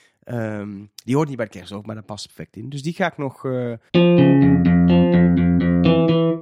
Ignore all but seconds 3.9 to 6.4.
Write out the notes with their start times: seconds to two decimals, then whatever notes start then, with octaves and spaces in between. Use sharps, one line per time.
3.95 F3
4.18 C#3
4.42 F2
4.66 F2
4.90 F3
5.14 F2
5.38 F2
5.61 F2
5.85 E3
6.09 E3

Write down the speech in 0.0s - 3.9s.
Ehm, die hoort niet bij het kerstdorp, maar dat past perfect in. Dus die ga ik nog eh,